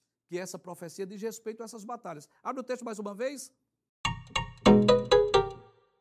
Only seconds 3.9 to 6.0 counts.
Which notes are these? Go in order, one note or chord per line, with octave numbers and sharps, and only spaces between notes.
A#5 C#6
A#5 C#6
B2 G#3 D#4 A#5 C#6
B4 D#5
G#4 B4
G4 A#4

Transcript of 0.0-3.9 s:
que essa profecia diz respeito a essas batalhas. Abre o texto mais uma vez.